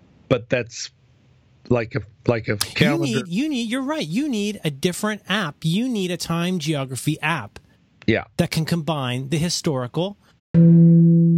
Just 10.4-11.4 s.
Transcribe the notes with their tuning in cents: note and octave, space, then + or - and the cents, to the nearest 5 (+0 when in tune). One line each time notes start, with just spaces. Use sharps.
E3 +30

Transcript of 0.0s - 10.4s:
But that's like a like a calendar. You need, you need you're right. You need a different app. You need a time geography app. Yeah. That can combine the historical,